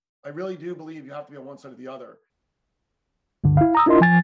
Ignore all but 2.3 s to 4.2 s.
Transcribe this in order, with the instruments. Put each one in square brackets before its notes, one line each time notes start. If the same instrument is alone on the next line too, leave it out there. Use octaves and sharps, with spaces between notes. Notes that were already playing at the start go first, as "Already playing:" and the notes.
[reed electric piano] C#2 G2 D3
E4 F5
A#5 D#6 E6
D4 E4 F4 A#4 D#5 C6
F3 G#5 A6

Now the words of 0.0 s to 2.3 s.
I really do believe you have to be on one side or the other.